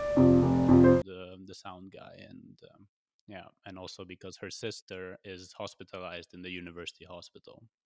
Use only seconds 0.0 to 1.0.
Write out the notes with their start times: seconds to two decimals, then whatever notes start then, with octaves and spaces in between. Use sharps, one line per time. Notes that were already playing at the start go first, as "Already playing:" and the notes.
Already playing: D5
0.17 F2 C3 F3
0.42 F1
0.68 F2 C3 F3
0.84 C5